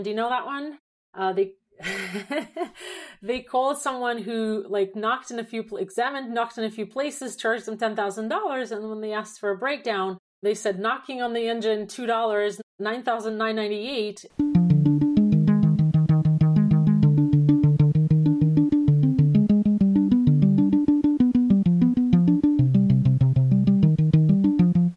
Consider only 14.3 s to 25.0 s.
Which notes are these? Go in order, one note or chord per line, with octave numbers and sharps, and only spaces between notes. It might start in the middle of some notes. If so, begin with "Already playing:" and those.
D4
F3
D3
D4
D4
G#3
D#3
G#3
D#3
D#3
D#3
D#3
D#3
D#3
G#3
D#3
G#3
D3
D4
D3
D4
D3
D3
D#3
D#3
D4
D#3
D4
D4
D3
C4
D3
G#3
G#3
G#3
G3
D4
B3
D3
G3
D4
D4
D4
D4
B3
B3
G3
F3
B3
B3
F3
D4
D4
C3
G3
C3
C3
C3
C3
G3
G3
D#3
D#3
D#3
G3
D4
F3
F3